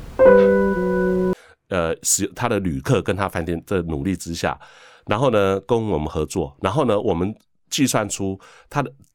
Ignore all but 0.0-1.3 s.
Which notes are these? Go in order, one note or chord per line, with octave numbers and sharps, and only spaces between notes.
C5
G3 B4
F#3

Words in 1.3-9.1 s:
呃，使他的旅客跟他饭店的努力之下，然后呢，跟我们合作，然后呢，我们计算出他的